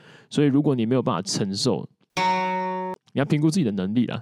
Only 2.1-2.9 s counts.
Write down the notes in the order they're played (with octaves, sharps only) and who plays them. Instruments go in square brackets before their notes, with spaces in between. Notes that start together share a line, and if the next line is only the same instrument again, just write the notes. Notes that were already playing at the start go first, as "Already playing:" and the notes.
[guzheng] F#3